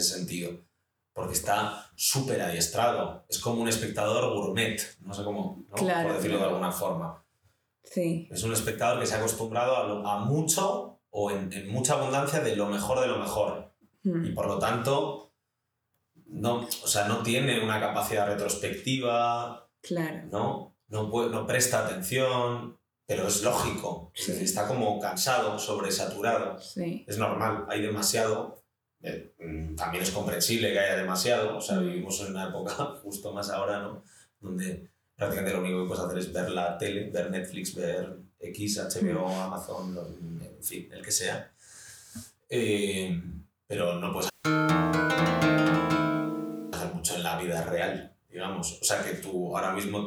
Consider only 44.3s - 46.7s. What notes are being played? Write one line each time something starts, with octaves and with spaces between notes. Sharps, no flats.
D#3 A4
E2
D#3 B4
C4
E2
A3
D#3 C4
D#4
E2
E4
D#3 E4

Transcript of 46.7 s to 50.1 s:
hacer mucho en la vida real, digamos. O sea, que tú ahora mismo